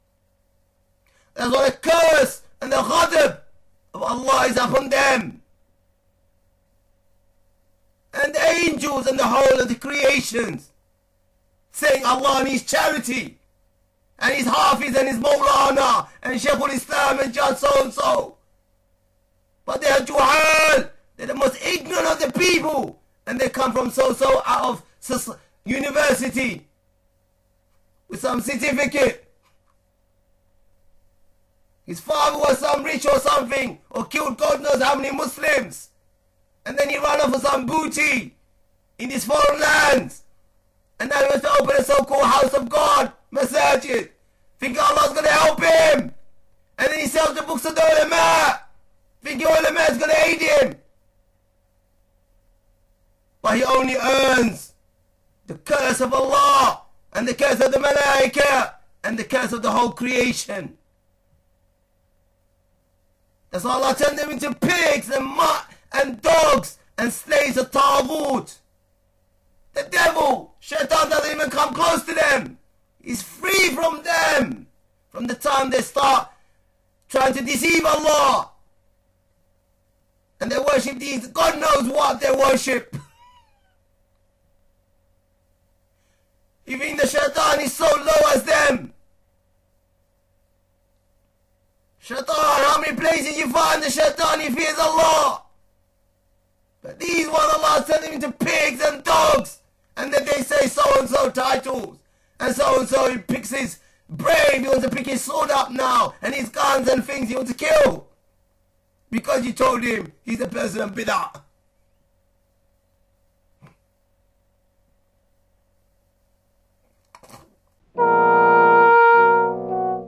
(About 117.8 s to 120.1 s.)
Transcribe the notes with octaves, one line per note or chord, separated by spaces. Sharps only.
A#2 F3 G#3 B3 A#4
B2 F#3 A#3
F#4